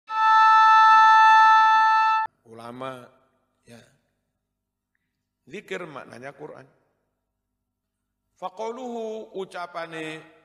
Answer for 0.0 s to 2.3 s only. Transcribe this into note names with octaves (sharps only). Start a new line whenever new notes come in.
A5 E6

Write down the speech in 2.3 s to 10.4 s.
Ulama. Ya. Zikir maknanya Quran. Faqauluhu ucapane